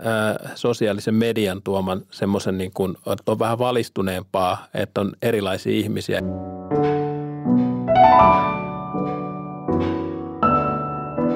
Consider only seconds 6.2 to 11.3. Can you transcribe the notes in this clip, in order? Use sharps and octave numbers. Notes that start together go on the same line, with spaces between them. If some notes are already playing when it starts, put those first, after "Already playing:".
Already playing: F#2 F#3 D4
D3 A3 D4
B2 F#3 B3
E5
F#5
A5
B5
D2 D3 F#3 D4 D6
D3 F#3 D4 B4
F#2 E3 B3 F#4
D2 D3 B3 E6
E3 B3 D4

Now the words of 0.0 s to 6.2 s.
äh, sosiaalisen median tuoman semmoisen, niin kuin, että on vähän valistuneempaa, että on erilaisia ihmisiä